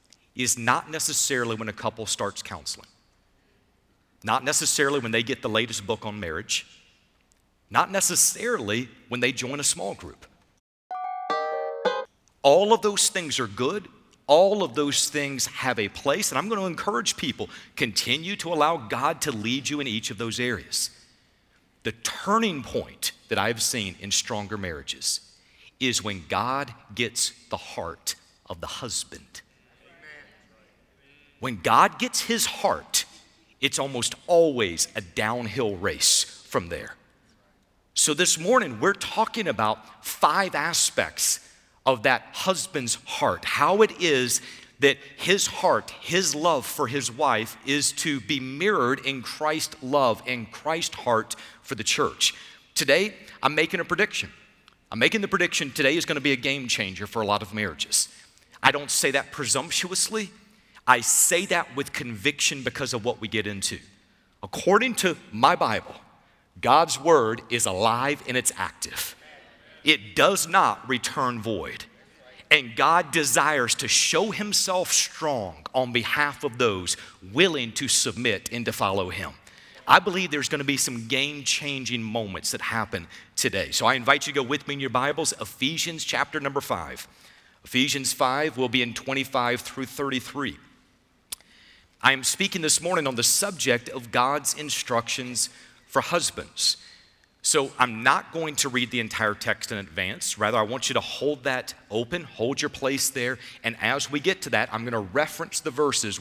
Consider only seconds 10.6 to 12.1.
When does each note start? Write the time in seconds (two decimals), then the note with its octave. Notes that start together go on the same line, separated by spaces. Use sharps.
10.91 F#5 D6
11.04 G5
11.30 G4 A#4 D#5
11.52 A#4 C#5
11.85 G#4 B4 C5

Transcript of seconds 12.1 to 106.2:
All of those things are good. All of those things have a place, and I'm going to encourage people continue to allow God to lead you in each of those areas. The turning point that I've seen in stronger marriages is when God gets the heart of the husband. When God gets his heart, it's almost always a downhill race from there. So, this morning, we're talking about five aspects of that husband's heart, how it is that his heart, his love for his wife, is to be mirrored in Christ's love and Christ's heart for the church. Today, I'm making a prediction. I'm making the prediction today is going to be a game changer for a lot of marriages. I don't say that presumptuously. I say that with conviction because of what we get into. According to my Bible, God's word is alive and it's active. It does not return void. And God desires to show himself strong on behalf of those willing to submit and to follow him. I believe there's going to be some game changing moments that happen today. So I invite you to go with me in your Bibles, Ephesians chapter number 5. Ephesians 5 will be in 25 through 33. I am speaking this morning on the subject of God's instructions for husbands. So I'm not going to read the entire text in advance. Rather, I want you to hold that open, hold your place there, and as we get to that, I'm going to reference the verses.